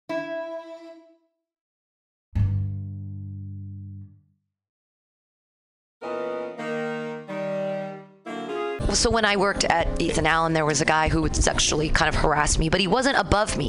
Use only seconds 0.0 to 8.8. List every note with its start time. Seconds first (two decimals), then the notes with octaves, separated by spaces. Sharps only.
0.09 E4
2.35 G2 D3
6.02 A#2 E3 B3 C#4 A#4 D#5
6.58 D#3 A#3
7.29 D#3 G3
8.26 D3 F#3 A#3 E4
8.48 C#4 F4 G#4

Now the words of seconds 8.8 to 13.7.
so when I worked at Ethan Allen, there was a guy who would sexually kind of harass me, but he wasn't above me.